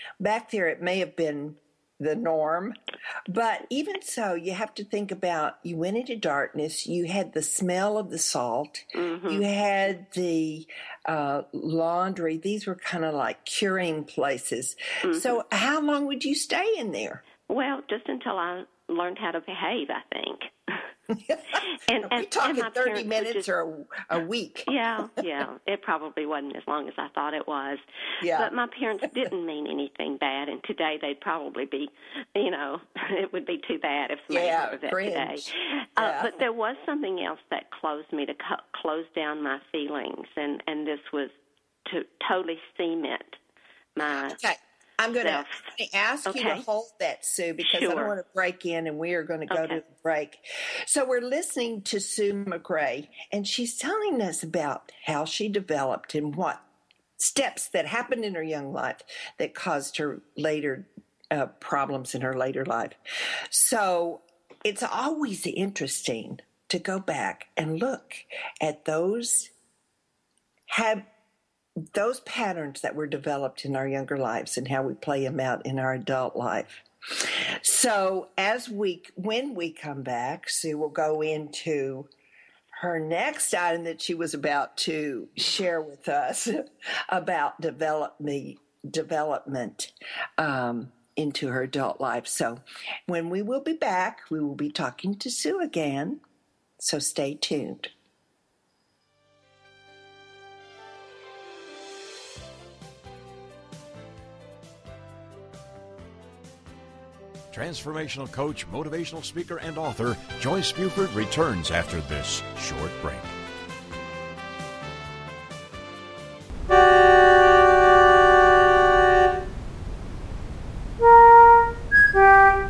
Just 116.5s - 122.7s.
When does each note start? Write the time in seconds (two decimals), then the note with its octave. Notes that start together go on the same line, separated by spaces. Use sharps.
116.70 F#4 G4 D5
121.00 A#4
121.92 G#6
122.14 G4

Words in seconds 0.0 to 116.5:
Back there, it may have been the norm, but even so, you have to think about you went into darkness. You had the smell of the salt. You had the uh, laundry. These were kind of like curing places. So, how long would you stay in there? well, just until I learned how to behave, I think. and, we talking and thirty minutes just- or a, a week? yeah, yeah. It probably wasn't as long as I thought it was. Yeah. But my parents didn't mean anything bad, and today they'd probably be, you know, it would be too bad if somebody Yeah, heard of that cringe. today. Yeah. Uh, but there was something else that closed me to co- close down my feelings, and and this was to totally cement my. Okay. I'm going to ask you to hold that, Sue, because I don't want to break in and we are going to go Okay. to the break. So we're listening to Sue McGray, and she's telling us about how she developed and what steps that happened in her young life that caused her later uh, problems in her later life. So it's always interesting to go back and look at those have those patterns that were developed in our younger lives and how we play them out in our adult life. So as we when we come back, Sue will go into her next item that she was about to share with us about develop me development um, into her adult life. So when we will be back, we will be talking to Sue again. So stay tuned. Transformational coach, motivational speaker, and author Joyce Buford returns after this short break.